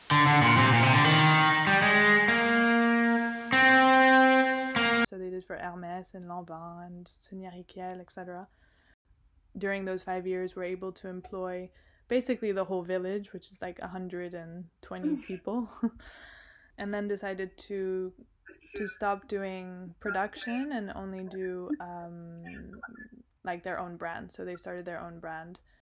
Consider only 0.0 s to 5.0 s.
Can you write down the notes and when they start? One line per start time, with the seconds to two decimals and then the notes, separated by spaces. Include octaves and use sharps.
0.11 D3
0.27 D3
0.42 A#2
0.57 C3
0.73 A#2
0.83 C3
0.94 D3
1.04 D#3
1.67 G3
1.82 G#3
2.28 A#3
3.53 C4
4.76 A#3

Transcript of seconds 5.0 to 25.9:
So they did for Hermes and Lanvin and Sonia Rykiel, etc. During those five years, we're able to employ basically the whole village, which is like 120 people, and then decided to to stop doing production and only do um, like their own brand. So they started their own brand.